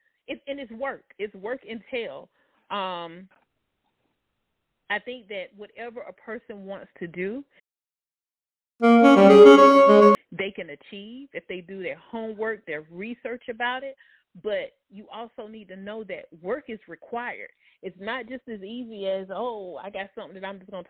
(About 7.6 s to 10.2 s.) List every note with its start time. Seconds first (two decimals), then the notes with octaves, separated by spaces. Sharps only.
8.82 A#3
9.03 C#4
9.16 G3
9.29 G#4
9.45 C#4
9.58 C#5
9.88 G#3
10.01 C#5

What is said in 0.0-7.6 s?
it's and it's work. It's work entail. Um I think that whatever a person wants to do,